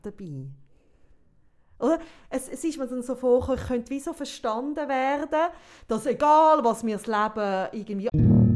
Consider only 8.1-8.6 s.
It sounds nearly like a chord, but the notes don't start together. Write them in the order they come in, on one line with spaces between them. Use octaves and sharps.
D#3 A#2 G2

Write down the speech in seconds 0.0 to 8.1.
dabei. Oder? Es, es ist mir dann so vorgekommen, ich könnte wie so verstanden werden, dass egal, was mir das Leben irgendwie